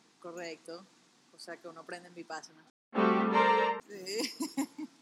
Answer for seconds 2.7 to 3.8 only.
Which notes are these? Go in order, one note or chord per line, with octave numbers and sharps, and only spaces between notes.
G3 A3 C4 F#4 G4
A4 A#4 C5 D5 A#5